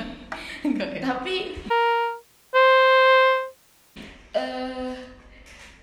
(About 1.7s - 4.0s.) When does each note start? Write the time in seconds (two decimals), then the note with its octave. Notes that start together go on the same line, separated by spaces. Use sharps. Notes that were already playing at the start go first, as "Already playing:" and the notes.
Already playing: A#4
2.55 C5